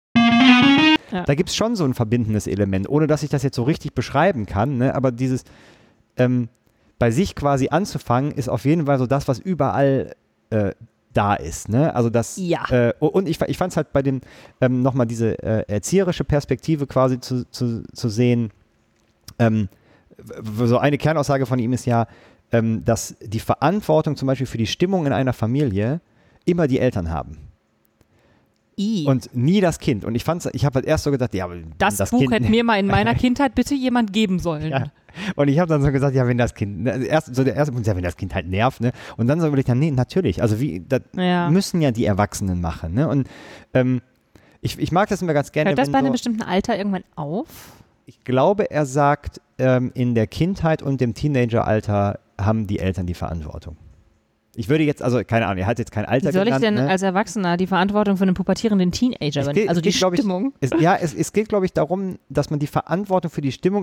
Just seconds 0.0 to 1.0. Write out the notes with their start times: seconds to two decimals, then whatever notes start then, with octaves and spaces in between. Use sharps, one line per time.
0.16 A#3
0.32 A#3
0.40 C4
0.48 B3
0.62 C#4
0.78 D#4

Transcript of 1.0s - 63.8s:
Mhm. Ja. da gibt es schon so ein verbindendes Element, ohne dass ich das jetzt so richtig beschreiben kann, ne? aber dieses ähm, bei sich quasi anzufangen, ist auf jeden Fall so das, was überall äh, da ist. Ne? Also das, Ja. äh, und ich, ich fand es halt bei dem ähm, nochmal diese äh, erzieherische Perspektive quasi zu, zu, zu sehen. Ähm, so eine Kernaussage von ihm ist ja, ähm, dass die Verantwortung zum Beispiel für die Stimmung in einer Familie immer die Eltern haben I. und nie das Kind. Und ich fand's, ich habe halt erst so gedacht, ja, das, das Buch Kind, hätte mir mal in meiner Kindheit bitte jemand geben sollen. Ja. Und ich habe dann so gesagt, ja, wenn das Kind, ne, also erst, so der erste Punkt, ja, wenn das Kind halt nervt, ne? Und dann so überlegt, dann, nee, natürlich. Also wie, das Ja. müssen ja die Erwachsenen machen, ne? Und ähm, ich, ich mag das immer ganz gerne. Hört das bei einem so, bestimmten Alter irgendwann auf? ich glaube, er sagt, ähm, in der Kindheit und dem Teenageralter haben die Eltern die Verantwortung. Ich würde jetzt, also keine Ahnung, er hat jetzt kein Alter Wie soll ich genannt, denn ne? als Erwachsener die Verantwortung für einen pubertierenden Teenager übernehmen? Also die geht, glaub ich, Stimmung. Es, ja, es, es geht, glaube ich, darum, dass man die Verantwortung für die Stimmung